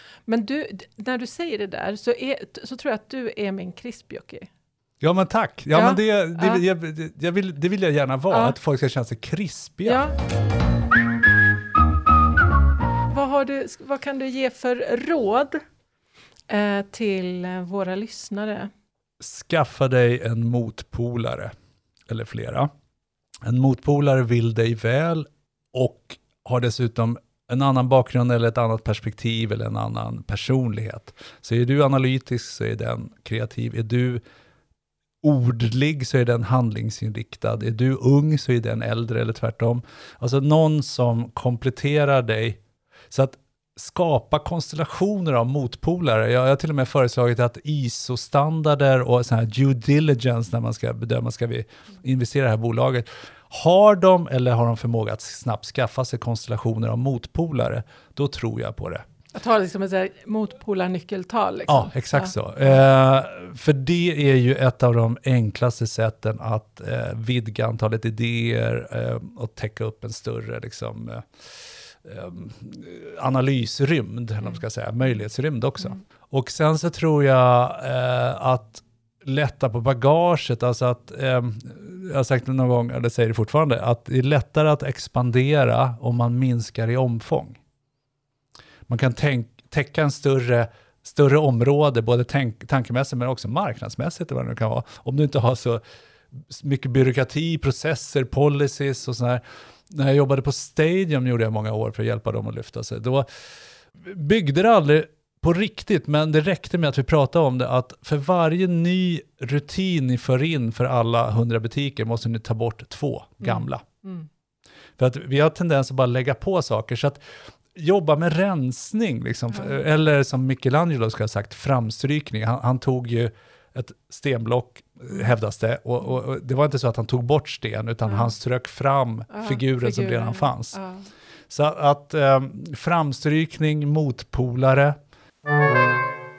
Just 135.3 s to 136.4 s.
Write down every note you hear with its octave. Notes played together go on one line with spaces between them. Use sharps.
D3 D5
C#5
B2
C5